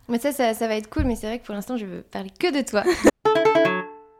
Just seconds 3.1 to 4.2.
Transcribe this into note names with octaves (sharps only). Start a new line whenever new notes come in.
A4
E4
A4
E4
F#3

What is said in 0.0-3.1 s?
Mais ça, ça, va être cool, mais c'est vrai que pour l'instant, je veux parler que de toi.